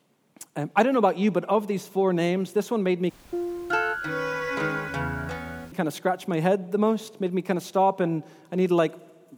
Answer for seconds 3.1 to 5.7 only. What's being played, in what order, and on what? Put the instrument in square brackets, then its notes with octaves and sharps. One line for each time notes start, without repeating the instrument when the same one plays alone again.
[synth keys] F4
[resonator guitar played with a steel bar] F4 A4 [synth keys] F6 F#6 G#6
[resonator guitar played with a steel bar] D#3 [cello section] C#4 B4
[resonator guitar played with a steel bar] D#3 G#3
[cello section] E2 [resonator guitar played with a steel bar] C#3
[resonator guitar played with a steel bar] B3 C#4